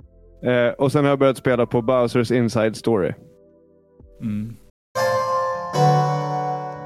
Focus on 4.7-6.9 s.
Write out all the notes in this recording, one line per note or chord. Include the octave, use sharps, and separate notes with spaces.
C5 D5 F5 G#5 A5 C6
D3 F#3 F#4 B4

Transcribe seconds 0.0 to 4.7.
Eh, och sen har jag börjat spela på Bowsers Inside Story. Mm.